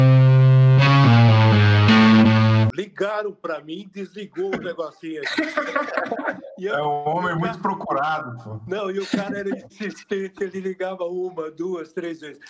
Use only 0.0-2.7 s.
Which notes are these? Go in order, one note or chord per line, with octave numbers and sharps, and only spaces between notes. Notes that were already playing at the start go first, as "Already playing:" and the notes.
Already playing: C3
C#3
A#2
A2
G#2
A2
A2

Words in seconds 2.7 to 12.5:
Ligaram para mim, desligou o negocinho. Eu, é um homem muito procurado. Pô. Não, e o cara era insistente, ele ligava uma, duas, três vezes.